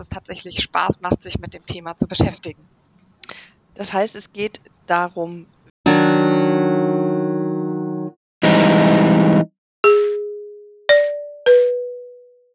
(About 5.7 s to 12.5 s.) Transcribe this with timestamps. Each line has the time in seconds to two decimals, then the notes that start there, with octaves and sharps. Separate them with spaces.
5.86 D#3 F#3 D4
8.43 E3 G3 G#3 C4 D#4
9.84 G#4
10.89 D5
11.46 B4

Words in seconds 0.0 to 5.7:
es tatsächlich Spaß macht, sich mit dem Thema zu beschäftigen. Das heißt, es geht darum,